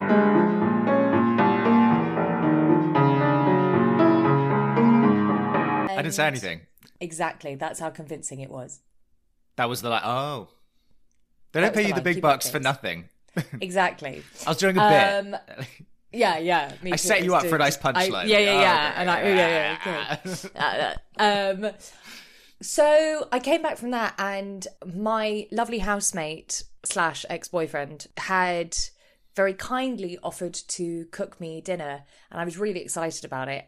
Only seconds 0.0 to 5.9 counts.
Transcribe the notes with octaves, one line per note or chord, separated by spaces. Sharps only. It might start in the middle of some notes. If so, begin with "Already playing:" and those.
Already playing: G1 G2
G#3
F3
A#2
C#4
A#2
C2
A#3
E2
F1
D#3
F3
C#3
D4
F#3
A#2
E4
C#3
C#2
A#3
G#2
A1
A1